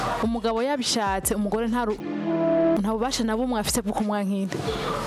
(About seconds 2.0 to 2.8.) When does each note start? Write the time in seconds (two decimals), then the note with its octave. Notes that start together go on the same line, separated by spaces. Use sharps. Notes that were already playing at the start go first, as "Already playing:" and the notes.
Already playing: E3 G#3 D4 F4
2.26 E4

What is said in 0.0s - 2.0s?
umugabo yabishatse umugore nta